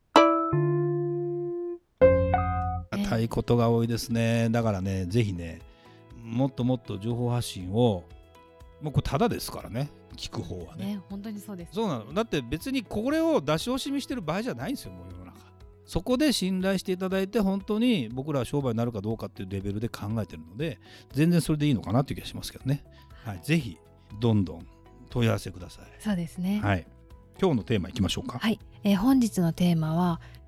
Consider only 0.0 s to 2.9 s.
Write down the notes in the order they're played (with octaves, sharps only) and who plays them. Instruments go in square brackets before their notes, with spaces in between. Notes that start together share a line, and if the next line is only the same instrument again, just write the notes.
[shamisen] E4 D5 [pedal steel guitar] E6
[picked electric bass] D3 [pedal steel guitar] F4
[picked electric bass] G1 F2 C#4 [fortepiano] C5
[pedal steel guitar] F#5 D#6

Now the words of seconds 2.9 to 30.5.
ありがたいことが多いですね。だからね、ぜひね、もっともっと情報発信を、もうこれただですからね、聞く方はね。ね本当にそうです。そうなの。だって別にこれを出し惜しみしてる場合じゃないんですよ、もう世の中。そこで信頼していただいて本当に僕らは商売になるかどうかっていうレベルで考えてるので全然それでいいのかなという気がしますけどね、はい、ぜひどんどん問い合わせください。そうですね。はい。今日のテーマいきましょうか。はい、えー、本日のテーマは